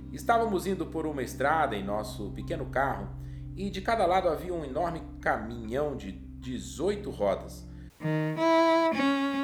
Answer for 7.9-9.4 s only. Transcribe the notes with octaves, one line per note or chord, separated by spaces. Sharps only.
D#3
E4
C#4